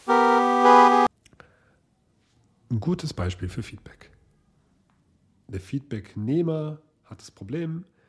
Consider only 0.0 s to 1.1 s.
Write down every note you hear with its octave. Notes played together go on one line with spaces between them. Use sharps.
B3 G4 A#4
G#4 B4
G#4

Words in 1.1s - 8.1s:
Ein gutes Beispiel für Feedback. Der Feedbacknehmer hat das Problem,